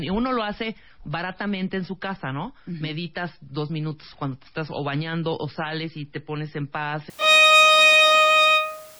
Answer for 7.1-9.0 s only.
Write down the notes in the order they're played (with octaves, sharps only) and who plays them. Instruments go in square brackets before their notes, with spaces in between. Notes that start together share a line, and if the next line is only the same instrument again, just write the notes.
[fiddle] D#5 D#6